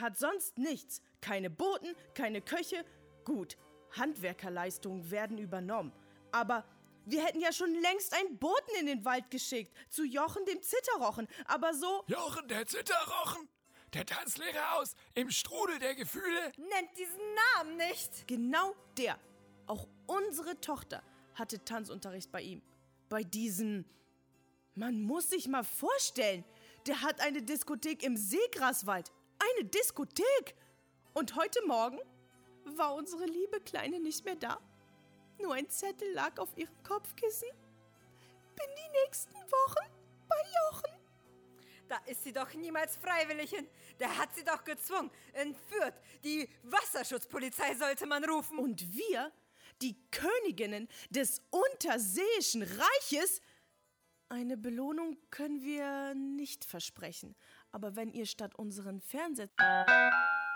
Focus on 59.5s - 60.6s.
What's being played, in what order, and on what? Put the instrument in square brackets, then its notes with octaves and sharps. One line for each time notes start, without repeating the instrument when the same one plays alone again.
[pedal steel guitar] F#3 G5 F#6 [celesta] G#6
[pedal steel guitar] B3 E5 [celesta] F#6 G6 E7
[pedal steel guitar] G#5 F6